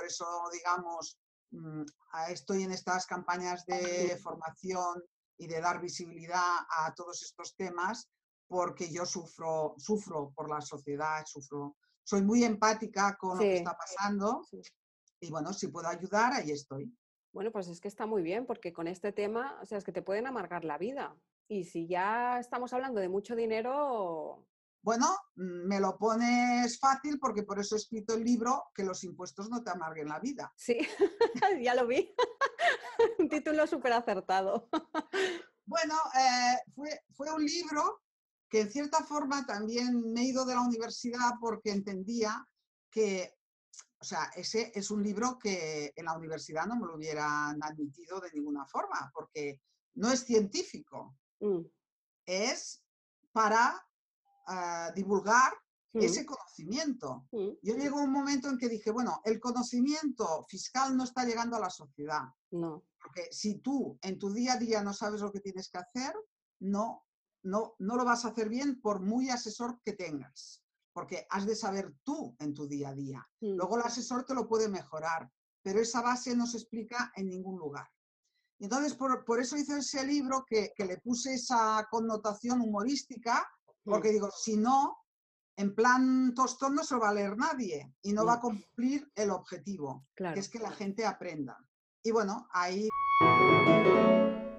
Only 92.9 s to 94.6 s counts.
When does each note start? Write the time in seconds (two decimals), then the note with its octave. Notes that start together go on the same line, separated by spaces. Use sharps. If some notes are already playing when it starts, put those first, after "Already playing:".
Already playing: C#6
93.21 B2 E3
93.39 C#3 F#3
93.48 B2 E3
93.57 C#3
93.66 E3 A3
93.85 F#3 B3
93.94 A3 C#4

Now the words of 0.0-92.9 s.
eso, digamos, mm, estoy en estas campañas de formación y de dar visibilidad a todos estos temas, porque yo sufro, sufro por la sociedad, sufro, soy muy empática con lo que está pasando y bueno, si puedo ayudar, ahí estoy. Bueno, pues es que está muy bien, porque con este tema, o sea, es que te pueden amargar la vida. Y si ya estamos hablando de mucho dinero... Bueno, mm, me lo pones fácil porque por eso he escrito el libro Que los impuestos no te amarguen la vida. Sí, ya lo vi. un título súper acertado. bueno, eh, fue, fue un libro que en cierta forma también me he ido de la universidad porque entendía que o sea, ese es un libro que en la universidad no me lo hubieran admitido de ninguna forma, porque no es científico, mm. es para ah, divulgar mm. ese conocimiento. Mm. Yo llego a un momento en que dije, bueno, el conocimiento fiscal no está llegando a la sociedad. No. Porque si tú en tu día a día no sabes lo que tienes que hacer, no, no, no lo vas a hacer bien por muy asesor que tengas porque has de saber tú en tu día a día. Mm. Luego el asesor te lo puede mejorar, pero esa base no se explica en ningún lugar. Entonces, por, eso hice ese libro que, le puse esa connotación humorística, porque digo, si no, en plan tostón no se lo va a leer nadie y no va a cumplir el objetivo, que es que la gente aprenda. Y bueno, ahí